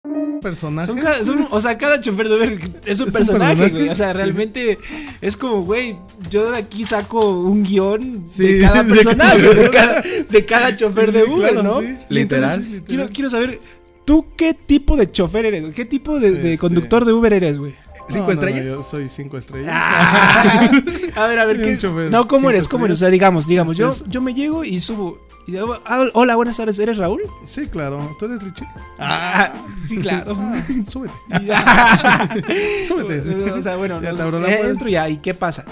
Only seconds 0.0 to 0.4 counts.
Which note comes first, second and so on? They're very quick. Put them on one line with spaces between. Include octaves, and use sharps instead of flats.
D4 D#4 D#5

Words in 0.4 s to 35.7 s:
personaje. Son cada- son- o sea, cada chofer de Uber es un un personaje, personaje, güey. O sea, sí. realmente es como, güey, yo de aquí saco un guion Sí, de cada de personaje, de cada, de cada chofer de Uber, claro, ¿no? Literal. entonces, Quiero, quiero saber, ¿tú qué tipo de chofer eres? ¿Qué tipo de, de Este- conductor de Uber eres, güey? ¿Cinco No, no, estrellas? yo soy cinco estrellas. a ver, a ver, ¿qué chofer, No, ¿cómo eres? ¿Cómo eres? O sea, digamos, digamos, yo, Este es- yo me llego y subo. y digo, ah, hola, buenas tardes, ¿eres Raúl? Sí, claro. ¿Tú eres Richie? Ah, sí, claro. Ah, súbete. Súbete. o sea, bueno, Ya nos- te abro la eh, entro ya, ¿y qué pasa?